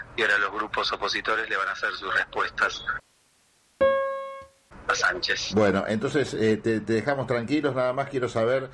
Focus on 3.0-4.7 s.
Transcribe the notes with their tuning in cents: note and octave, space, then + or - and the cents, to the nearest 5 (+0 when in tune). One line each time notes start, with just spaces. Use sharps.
C#5 -35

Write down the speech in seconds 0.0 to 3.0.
y ahora los grupos opositores le van a hacer sus respuestas